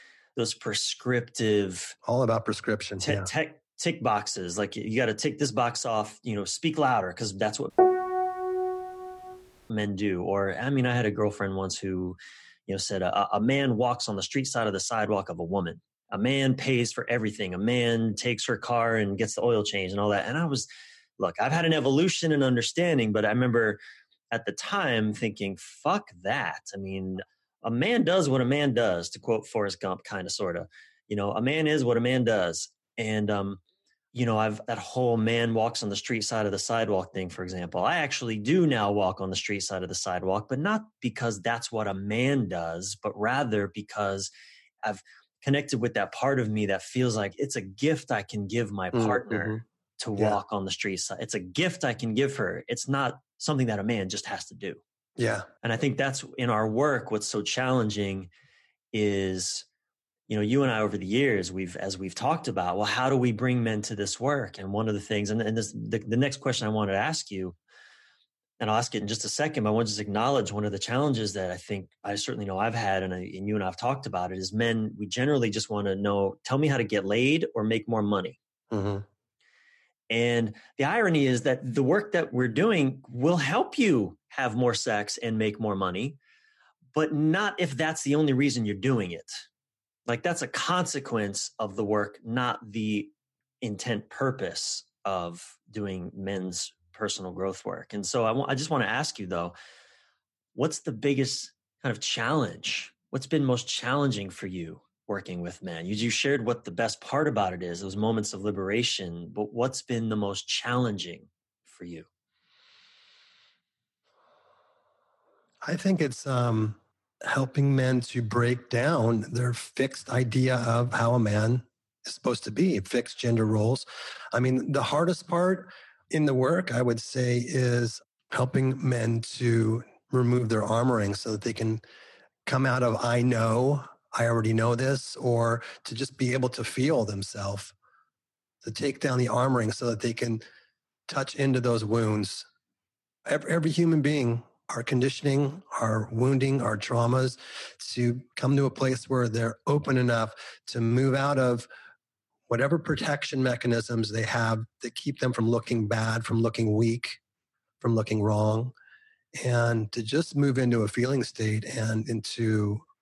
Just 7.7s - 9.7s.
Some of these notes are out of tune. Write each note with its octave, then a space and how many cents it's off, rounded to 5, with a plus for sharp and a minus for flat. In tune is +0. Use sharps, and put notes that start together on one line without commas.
F#4 -5